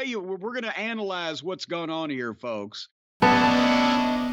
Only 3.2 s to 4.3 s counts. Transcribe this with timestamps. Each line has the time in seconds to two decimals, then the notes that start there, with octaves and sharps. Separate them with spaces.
3.22 B3 C#4 D4 E4 D#5 A5